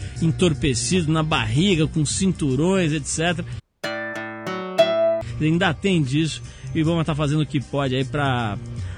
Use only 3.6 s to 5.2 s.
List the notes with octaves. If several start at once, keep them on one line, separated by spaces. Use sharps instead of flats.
A2 D5
A2
F#3
A2 E5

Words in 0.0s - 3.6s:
entorpecido, na barriga, com cinturões, etc.